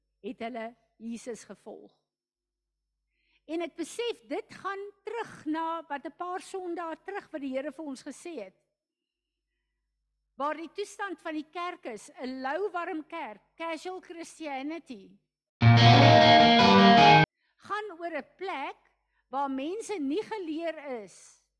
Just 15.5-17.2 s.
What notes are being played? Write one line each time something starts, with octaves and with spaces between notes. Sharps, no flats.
A#2
A#3
A#2 B3
C#4
A#3 D#4
A#3
A#3
G3 B4
A#3
D#3 G#4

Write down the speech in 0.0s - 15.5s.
het hulle Jesus gevolg. En ek besef dit gaan terug na wat 'n paar sondae terug wat die Here vir ons gesê het. Waar die toestand van die kerk is, 'n lou warm kerk, casual Christianity,